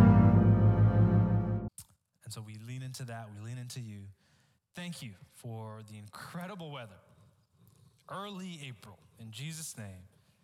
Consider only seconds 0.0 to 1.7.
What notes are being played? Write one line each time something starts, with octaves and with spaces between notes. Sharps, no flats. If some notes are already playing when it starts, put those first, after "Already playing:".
Already playing: A1 G2 E3 G3 A#3
A1 G#2 F3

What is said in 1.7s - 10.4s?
And so we lean into that, we lean into you. Thank you for the incredible weather. Early April, in Jesus' name.